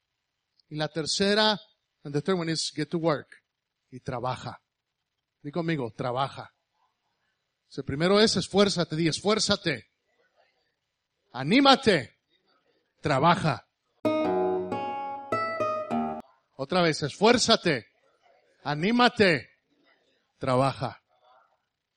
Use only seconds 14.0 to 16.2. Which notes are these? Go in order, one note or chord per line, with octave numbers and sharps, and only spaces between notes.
D#4
F#2
C#4
E5
D#5
D#2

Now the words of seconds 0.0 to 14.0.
Y la tercera, And the third one is get to work. Y trabaja. Di conmigo, trabaja. El primero es esfuérzate, di esfuérzate. Anímate. Trabaja.